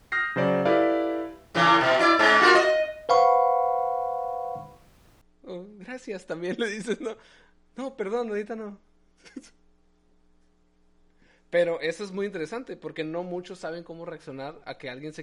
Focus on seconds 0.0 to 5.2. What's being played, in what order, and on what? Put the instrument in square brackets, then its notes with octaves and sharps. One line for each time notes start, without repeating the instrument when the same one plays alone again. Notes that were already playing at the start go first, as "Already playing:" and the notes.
[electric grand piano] D#6 F6 G6 A#6 C7
C#3 F#3 C5 D5
E4 G4 A4 B4 D5 F5
[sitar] A2 C#3 E3
B2
E4 D5
G#2 G#3 C#4
F4 F#4 A#4
D#5
[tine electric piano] B4 C5 F5 F#5 B5 C#6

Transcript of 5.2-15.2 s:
Oh, gracias, también le dices, no. No, perdón, ahorita no. Pero eso es muy interesante porque no muchos saben cómo reaccionar a que alguien se